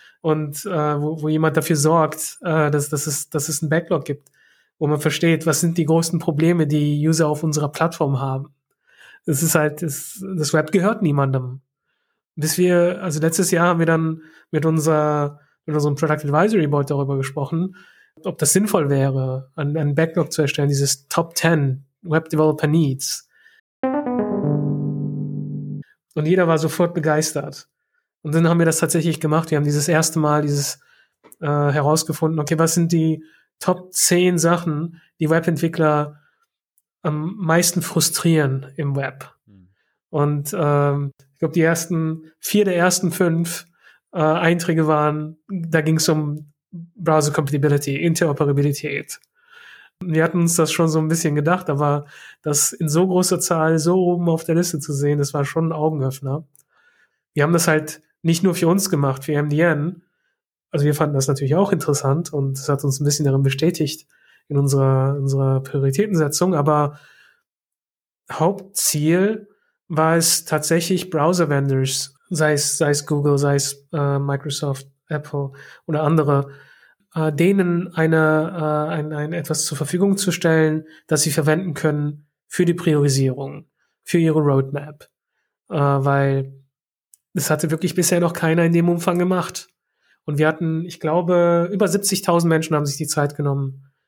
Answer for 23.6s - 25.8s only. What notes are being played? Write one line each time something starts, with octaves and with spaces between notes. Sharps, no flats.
C4
D4
B3
G#3
G3
D3